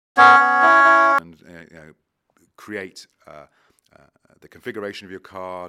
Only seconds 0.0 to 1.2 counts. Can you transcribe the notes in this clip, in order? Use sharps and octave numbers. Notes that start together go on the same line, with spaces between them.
B3 C#4 C#5
B3
E4
E4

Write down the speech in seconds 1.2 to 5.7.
and uh, you know create uh, uh, the configuration of your car,